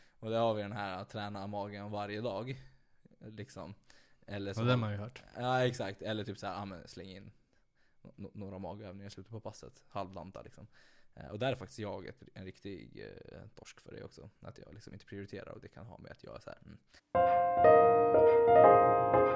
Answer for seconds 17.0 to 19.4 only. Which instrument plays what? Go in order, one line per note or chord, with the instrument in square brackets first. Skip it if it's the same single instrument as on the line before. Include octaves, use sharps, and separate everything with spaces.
[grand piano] C5 F5
F5
A#4 D#5
A#4 D#5
F5
D#5
G#4 C5
G#4 C5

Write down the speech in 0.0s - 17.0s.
Och där har vi den här att träna magen varje dag. Liksom. Eller Och som det har man ju hört. Ja exakt, eller typ såhär, ja men släng in några magövningar i slutet på passet, halvlanta liksom. Eh, Och där är faktiskt jag ett, en riktig eh, torsk för det också. Att jag liksom inte prioriterar och det kan ha med att jag är så här, mm,